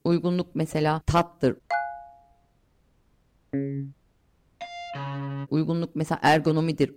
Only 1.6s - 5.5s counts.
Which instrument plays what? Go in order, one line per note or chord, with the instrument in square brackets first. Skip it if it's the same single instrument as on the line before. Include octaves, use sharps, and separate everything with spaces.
[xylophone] F5 G#5 F#6
[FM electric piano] C#3
[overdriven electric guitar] F5
C#3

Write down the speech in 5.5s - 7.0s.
Uygunluk mesela ergonomidir.